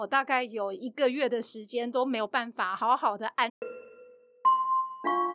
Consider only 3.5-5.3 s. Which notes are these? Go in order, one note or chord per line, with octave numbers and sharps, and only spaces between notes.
B4
C6
D4 F4 F5 C#6